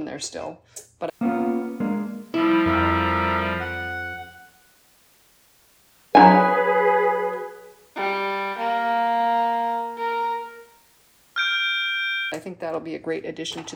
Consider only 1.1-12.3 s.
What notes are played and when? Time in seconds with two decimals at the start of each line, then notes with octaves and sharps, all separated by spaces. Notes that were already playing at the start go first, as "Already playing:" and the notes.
1.21 A#3 B3 C#4 F4
1.80 G#3 A#3 D4
2.34 F3 G3 E4
2.66 F2 A#4 E5
3.60 F#5
6.15 F#3 E4 G#4 B4 G#5
7.96 G3
8.58 A#3
9.98 A#4
11.36 F6 G6 D7